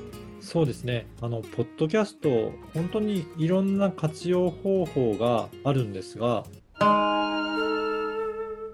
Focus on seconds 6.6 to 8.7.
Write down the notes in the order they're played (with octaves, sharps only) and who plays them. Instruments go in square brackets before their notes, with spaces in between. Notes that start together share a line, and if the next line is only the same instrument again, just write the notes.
[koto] G#3 [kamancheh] D#4 F6 [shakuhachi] G#5
[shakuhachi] A4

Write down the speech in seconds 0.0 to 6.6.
そうですね。あの、ポッドキャスト、本当にいろんな活用方法があるんですが、